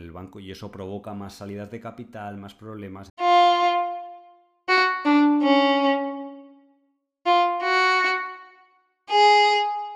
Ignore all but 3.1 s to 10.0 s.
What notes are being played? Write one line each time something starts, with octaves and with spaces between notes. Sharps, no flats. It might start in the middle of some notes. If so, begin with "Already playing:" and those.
F4
F#4
D4
C#4
F4
F#4
G#4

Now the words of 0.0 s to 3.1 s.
el banco y eso provoca más salidas de capital, más problemas.